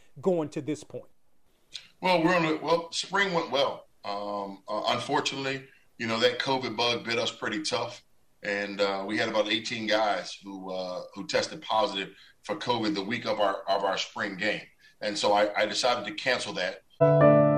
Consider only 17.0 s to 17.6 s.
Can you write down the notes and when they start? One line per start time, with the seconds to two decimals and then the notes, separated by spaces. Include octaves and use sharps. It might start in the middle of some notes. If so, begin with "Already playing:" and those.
Already playing: D3 B4 E5
17.20 A3 D4 D5